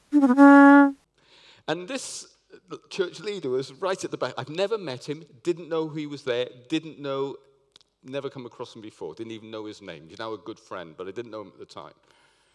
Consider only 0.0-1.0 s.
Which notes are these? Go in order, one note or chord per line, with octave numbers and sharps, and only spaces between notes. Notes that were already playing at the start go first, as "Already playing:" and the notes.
D4
C#4
B3
C#4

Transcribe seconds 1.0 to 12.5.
And this church leader was right at the back. I've never met him, didn't know he was there, didn't know, never come across him before, didn't even know his name. He's now a good friend, but I didn't know him at the time.